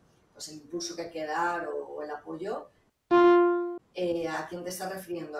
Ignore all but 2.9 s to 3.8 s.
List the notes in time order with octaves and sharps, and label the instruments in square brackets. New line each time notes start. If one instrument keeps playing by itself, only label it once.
[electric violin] F4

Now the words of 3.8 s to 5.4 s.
eh, ¿a quién te estás refiriendo?